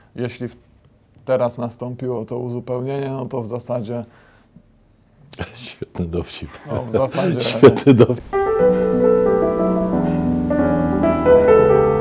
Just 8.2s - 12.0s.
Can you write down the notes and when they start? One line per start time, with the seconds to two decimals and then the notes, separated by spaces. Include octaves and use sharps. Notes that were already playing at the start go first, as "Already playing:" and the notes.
8.33 G4
8.46 A4
8.59 B1 B4
8.82 A4
8.93 B2
9.00 B4
9.04 A4
9.26 A3 G4
9.42 E4
9.59 F#3 E4
9.76 E4
9.92 E2 D4
10.25 B2
10.50 D4
10.59 E2 C#4
10.92 G3
11.03 E4
11.25 C#2 B4
11.48 A4
11.59 C#3
11.69 G4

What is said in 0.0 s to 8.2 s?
Jeśli teraz nastąpiło to uzupełnienie, no to w zasadzie, Świetny dowcip. no w zasadzie Świetny dowcip.